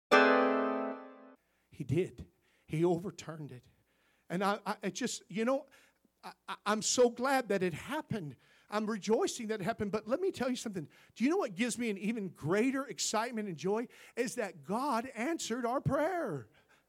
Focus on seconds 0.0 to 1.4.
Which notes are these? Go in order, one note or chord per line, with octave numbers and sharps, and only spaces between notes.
A3 C4 G#4 B4 D5 D#5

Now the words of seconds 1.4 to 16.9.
He did. He overturned it. And I, I just, you know, I, I'm so glad that it happened I'm rejoicing that it happened. But let me tell you something. Do you know what gives me an even greater excitement and joy? Is that God answered our prayer